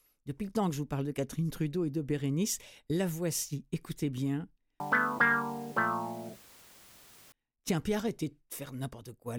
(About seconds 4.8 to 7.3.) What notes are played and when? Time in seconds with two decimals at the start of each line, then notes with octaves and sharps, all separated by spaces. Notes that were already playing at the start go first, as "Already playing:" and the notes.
Already playing: D3 G3
4.92 A3 B3
5.20 D3 G3 A#3
5.76 A#2 F3 A3